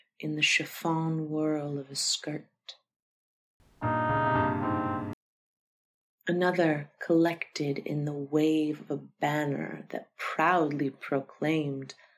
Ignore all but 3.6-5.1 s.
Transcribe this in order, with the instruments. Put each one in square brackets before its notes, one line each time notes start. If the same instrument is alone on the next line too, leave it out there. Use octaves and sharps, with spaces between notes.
[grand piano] G2 A#2 [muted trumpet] D#4
[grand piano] A#2 C#3
C3
G2 A#2
[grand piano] G#2 [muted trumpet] C4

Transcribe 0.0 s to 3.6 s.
in the chiffon whirl of a skirt.